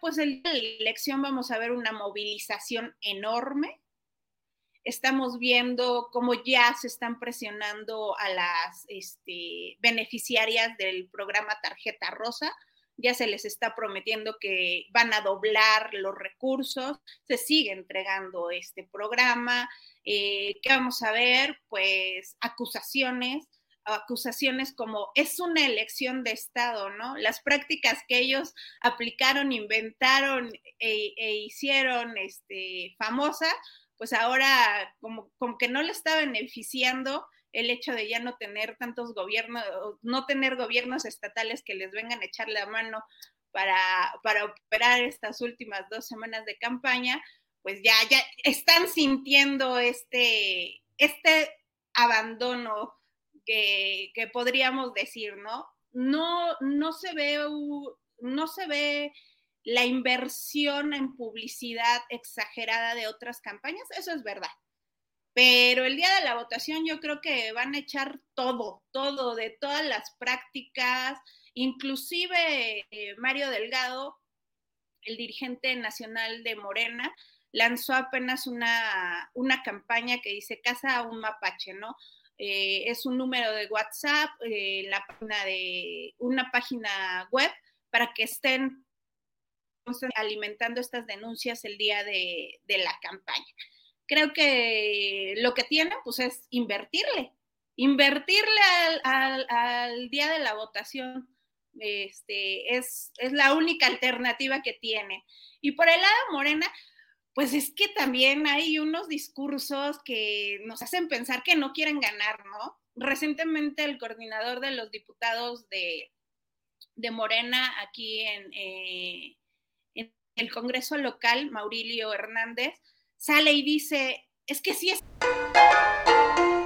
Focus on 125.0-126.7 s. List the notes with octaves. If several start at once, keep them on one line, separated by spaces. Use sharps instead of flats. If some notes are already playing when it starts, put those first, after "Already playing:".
D4 B4
F5 G#5 A5 C6
G#3 D5
D4 A#4 A5 C6
F4